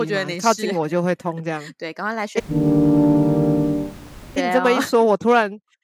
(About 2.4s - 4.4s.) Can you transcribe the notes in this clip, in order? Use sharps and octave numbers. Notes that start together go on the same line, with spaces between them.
D3 D#3 G3 A#3 D4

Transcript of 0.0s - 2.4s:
我觉得你靠近我就会通，这样对，赶快来学。